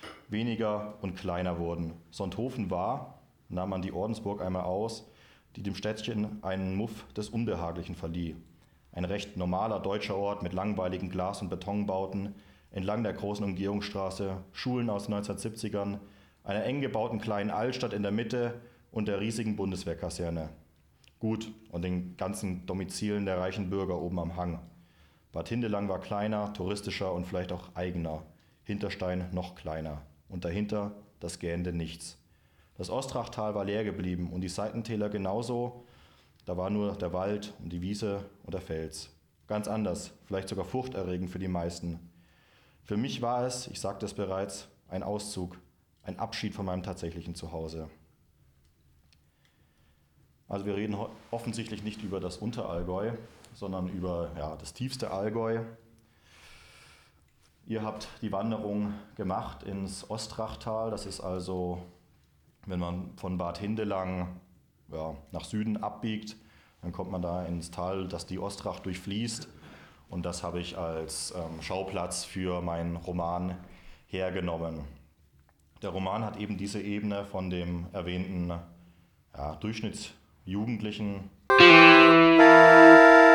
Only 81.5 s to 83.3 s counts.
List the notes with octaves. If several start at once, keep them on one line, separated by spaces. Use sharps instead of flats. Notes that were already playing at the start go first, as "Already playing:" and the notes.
Already playing: G4 C5 G5
F3
E3
E4 A#4 F5 A5